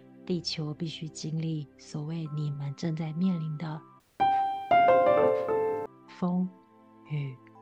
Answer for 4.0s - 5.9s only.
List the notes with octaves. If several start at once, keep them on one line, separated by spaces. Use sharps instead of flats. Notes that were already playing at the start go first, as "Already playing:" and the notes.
G5
F5
C5
D5
A4
C5
A4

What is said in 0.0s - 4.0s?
地球必须经历所谓你们正在面临的